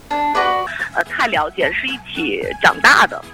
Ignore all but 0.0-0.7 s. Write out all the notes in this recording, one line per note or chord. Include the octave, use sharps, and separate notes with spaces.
D4
F#4 B4 D5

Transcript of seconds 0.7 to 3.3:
呃，太了解，是一起长大的。